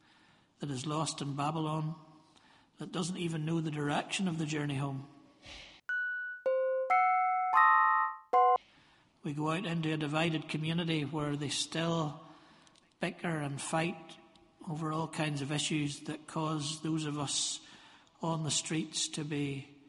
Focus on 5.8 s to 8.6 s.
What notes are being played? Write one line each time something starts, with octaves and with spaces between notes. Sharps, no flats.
F#6
C5
F#5 E6 C7 C#7
A5 C6 C#6 D#6 E6 A#6
B4 F#5 C6